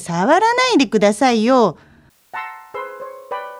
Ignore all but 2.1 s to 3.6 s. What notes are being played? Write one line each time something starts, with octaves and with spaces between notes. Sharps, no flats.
F#5 A5 A#5 C6 E6
G#4 B4 C5 C6 E6
C5 C#5
B4 C#5 D5 G5 B5